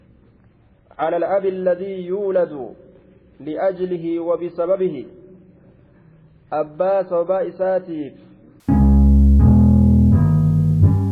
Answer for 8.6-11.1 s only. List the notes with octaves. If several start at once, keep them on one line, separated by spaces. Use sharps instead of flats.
C#2 C#3 G#3 C#4
E2 B2 G#3
G1 G2 D#3 A#3
G2 G3 C#4